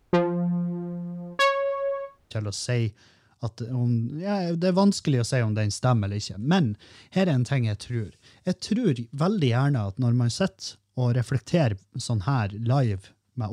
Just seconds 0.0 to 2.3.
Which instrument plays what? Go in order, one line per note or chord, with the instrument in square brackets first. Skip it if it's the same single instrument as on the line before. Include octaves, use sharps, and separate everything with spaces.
[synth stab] F3
C#5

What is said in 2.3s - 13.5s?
til å si at om, ja, Det er vanskelig å si om den stemmer eller ikke, men her er en ting jeg tror. Jeg tror veldig gjerne at når man sitter og reflekterer sånn her live, med